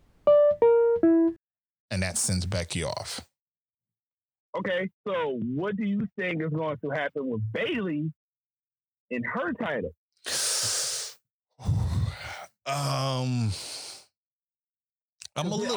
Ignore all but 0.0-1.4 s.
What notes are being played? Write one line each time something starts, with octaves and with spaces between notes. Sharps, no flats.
D5
A#4
E4